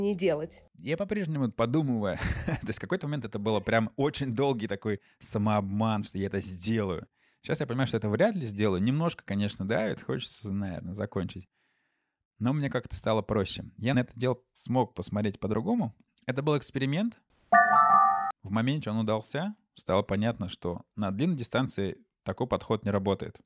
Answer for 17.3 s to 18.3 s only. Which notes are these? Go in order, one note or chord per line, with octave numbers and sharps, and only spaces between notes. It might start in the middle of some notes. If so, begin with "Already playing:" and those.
F5 F#5 D6 F#6 A6 A#6
F#5 A5 D6 E6
G5 D#6